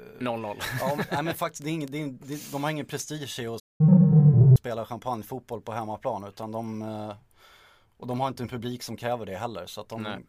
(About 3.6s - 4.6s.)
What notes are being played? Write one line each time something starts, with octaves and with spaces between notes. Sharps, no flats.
D#3
F#3
D#3
D3
A#2
C3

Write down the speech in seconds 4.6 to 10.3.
spela champagnefotboll på hemmaplan utan de och de har inte en publik som kräver det heller så att de Nej.